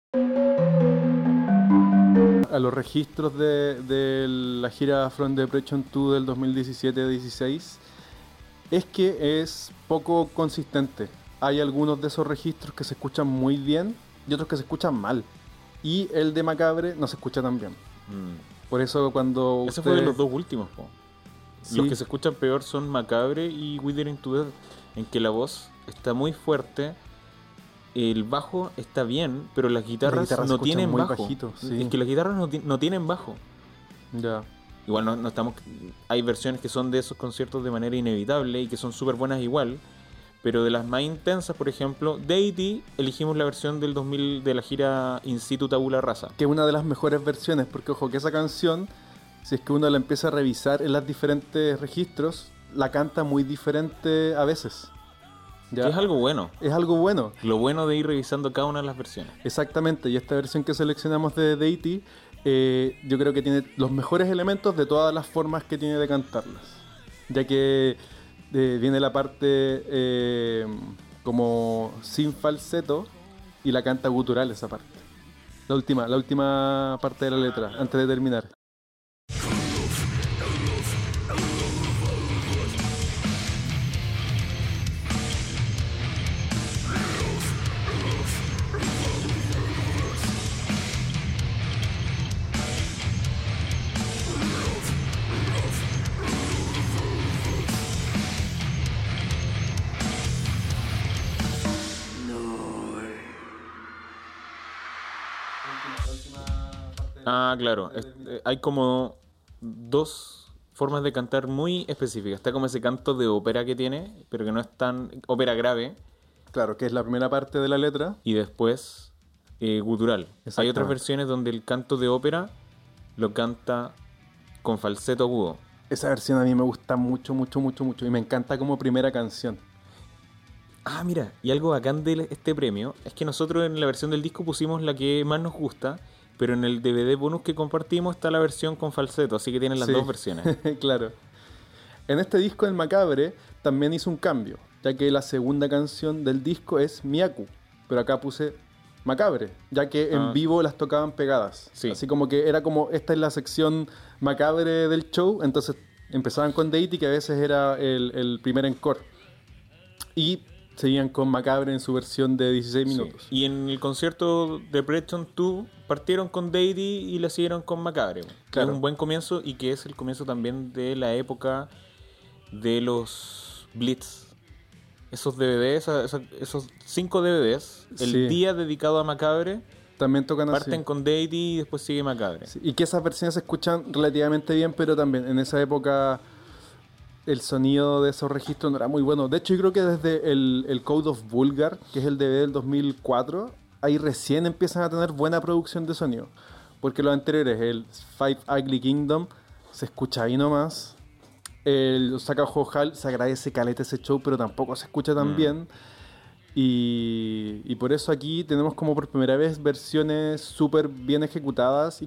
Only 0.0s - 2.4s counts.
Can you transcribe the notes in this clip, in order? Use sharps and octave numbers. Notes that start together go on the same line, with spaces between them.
B3 C5
B3 C#5
E3 C5
B3 B4
B3
B3
G3
D4
G3
C#4 A#4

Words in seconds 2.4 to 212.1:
a los registros de, de la gira From Depression 2 del 2017-16 es que es poco consistente. Hay algunos de esos registros que se escuchan muy bien y otros que se escuchan mal. Y el de Macabre no se escucha tan bien. Mm. Por eso cuando Ese fue de los dos últimos. po. Sí. Los que se escuchan peor son Macabre y Withering to Death, en que la voz está muy fuerte, el bajo está bien, pero las guitarras, no tienen muy bajo. bajito, sí. Es que las guitarras no, ti- no tienen bajo. Ya. Igual no, no estamos. Hay versiones que son de esos conciertos de manera inevitable y que son súper buenas igual. Pero de las más intensas, por ejemplo, Deity, elegimos la versión del 2000 de la gira In situ Tabula Rasa. que es una de las mejores versiones, porque ojo, que esa canción, si es que uno la empieza a revisar en los diferentes registros, la canta muy diferente a veces. Es algo bueno. Es algo bueno, Lo bueno de ir revisando cada una de las versiones. exactamente. Y esta versión que seleccionamos de Deity, eh, yo creo que tiene los mejores elementos de todas las formas que tiene de cantarlas. Ya que eh, viene la parte eh, como sin falseto y la canta gutural esa parte. La última, la última parte de la letra, antes de terminar. Ah, claro. Es- eh, hay como dos formas de cantar muy específicas. Está como ese canto de ópera que tiene, pero que no es tan ópera grave. Claro, que es la primera parte de la letra. Y después eh, gutural. Hay otras versiones donde el canto de ópera lo canta con falseto agudo. Esa versión a mí me gusta mucho, mucho, mucho, mucho. Y me encanta como primera canción. Ah, mira, y algo bacán de este premio es que nosotros en la versión del disco pusimos la que más nos gusta, pero en el DVD bonus que compartimos está la versión con falseto, así que tienen las Sí. dos versiones. claro. En este disco, El Macabre, también hizo un cambio, ya que la segunda canción del disco es Miaku. Pero acá puse Macabre, ya que en Ah. vivo las tocaban pegadas. Sí. Así como que era como, esta es la sección macabre del show, entonces empezaban con Deity, que a veces era el, el primer encore. Y seguían con Macabre en su versión de 16 Sí. minutos. Y en el concierto de Breton 2 partieron con Deity y la siguieron con Macabre. Claro. Es un buen comienzo y que es el comienzo también de la época de los Blitz. Esos DVDs, esos cinco DVDs, el Sí. día dedicado a Macabre, También tocan así. parten con Deity y después sigue Macabre. Sí, y que esas versiones se escuchan relativamente bien, pero también en esa época el sonido de esos registros no era muy bueno. De hecho, yo creo que desde el, el Code of Vulgar, que es el DVD del 2004, ahí recién empiezan a tener buena producción de sonido. Porque los anteriores, el Five Ugly Kingdom, se escucha ahí nomás. El Osaka Hall se agradece caleta ese show, pero tampoco se escucha tan Mm. bien. Y, y por eso aquí tenemos como por primera vez versiones súper bien ejecutadas y